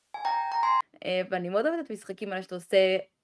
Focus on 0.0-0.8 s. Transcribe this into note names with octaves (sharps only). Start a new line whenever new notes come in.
G#5
G5 A#5
A#5
G#5 C6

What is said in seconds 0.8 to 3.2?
אה, ואני מאוד אוהבת את המשחקים האלה שאתה עושה,